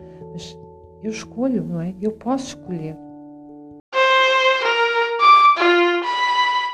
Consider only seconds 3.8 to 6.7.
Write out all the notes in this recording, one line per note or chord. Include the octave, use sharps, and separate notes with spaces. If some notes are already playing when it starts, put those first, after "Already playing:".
C5
A#4
D6
F4
B5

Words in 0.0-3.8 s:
mas eu escolho, não é? Eu posso escolher